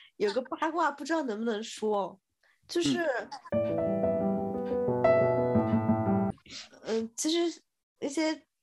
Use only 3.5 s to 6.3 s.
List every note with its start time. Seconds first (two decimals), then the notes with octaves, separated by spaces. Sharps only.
3.52 A2 D5
3.69 E3
3.78 E5
3.86 G3
4.03 B3 E5
4.20 G3
4.37 G3
4.54 B3
4.71 B3
4.88 B2
5.04 B3 E5
5.21 B2
5.38 B3
5.55 A2
5.72 A2
5.89 A2
6.06 G3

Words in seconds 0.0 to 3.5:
有个八卦，不知道能不能说，就是，